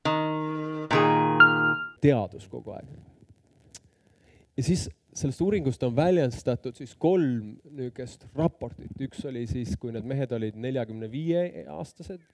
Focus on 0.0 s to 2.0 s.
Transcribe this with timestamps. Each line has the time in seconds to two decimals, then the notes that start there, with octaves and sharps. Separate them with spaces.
0.05 D#3
0.91 A#2 D#3 G#4
1.40 F6